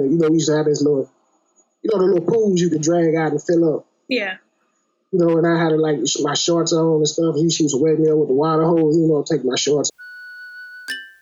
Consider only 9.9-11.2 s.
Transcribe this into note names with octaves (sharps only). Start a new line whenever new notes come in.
F#6
G6 A6 F#7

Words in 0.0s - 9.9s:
there. You know, we used to have this little, you know, the little pools you could drag out and fill up. Yeah. You know, and I had to like my shorts on and stuff. He used to wet me up with the water hose, you know, take my shorts